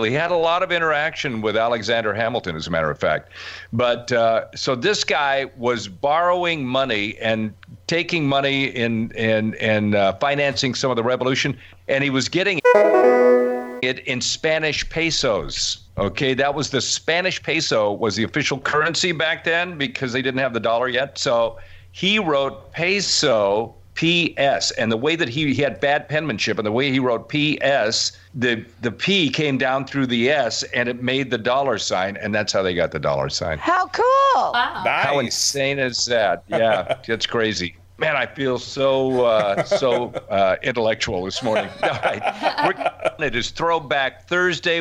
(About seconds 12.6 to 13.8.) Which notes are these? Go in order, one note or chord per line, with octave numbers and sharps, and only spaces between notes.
B4
G#3
E4
F#4
B3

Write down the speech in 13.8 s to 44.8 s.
it in Spanish pesos. Okay, that was the Spanish peso was the official currency back then because they didn't have the dollar yet. So he wrote peso PS, and the way that he, he had bad penmanship, and the way he wrote PS, the the P came down through the S, and it made the dollar sign, and that's how they got the dollar sign. How cool! Nice. How insane is that? Yeah, that's crazy. Man, I feel so uh, so uh, intellectual this morning. All right, We're, it is Throwback Thursday.